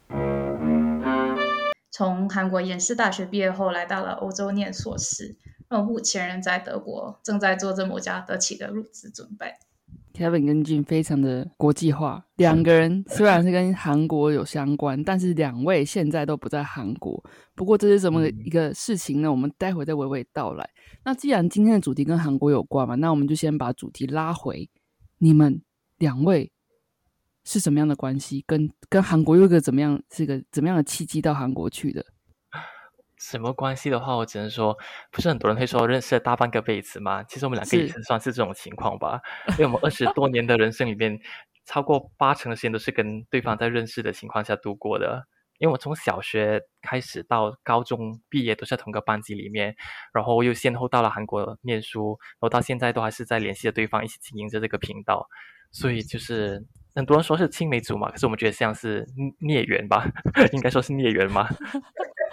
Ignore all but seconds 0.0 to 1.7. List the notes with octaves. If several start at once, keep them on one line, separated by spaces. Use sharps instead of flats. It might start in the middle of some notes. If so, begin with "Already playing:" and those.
C#2
D#2
C3
D5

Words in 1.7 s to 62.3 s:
从韩国延世大学毕业后，来到了欧洲念硕士。那目前人在德国，正在做着某家德企的入职准备。Kevin 跟 Jin 非常的国际化，两个人虽然是跟韩国有相关，但是两位现在都不在韩国。不过这是什么一个事情呢？我们待会再娓娓道来。那既然今天的主题跟韩国有关嘛，那我们就先把主题拉回你们两位。是什么样的关系？跟跟韩国又一个怎么样？这个怎么样的契机到韩国去的？什么关系的话，我只能说，不是很多人会说认识了大半个辈子嘛？其实我们两个也是算是这种情况吧。因为我们二十多年的人生里面，超过八成的时间都是跟对方在认识的情况下度过的。因为我从小学开始到高中毕业都是在同个班级里面，然后又先后到了韩国念书，然后到现在都还是在联系着对方，一起经营着这个频道。所以就是。很多人说是青梅竹马，可是我们觉得像是孽缘吧，应该说是孽缘吗？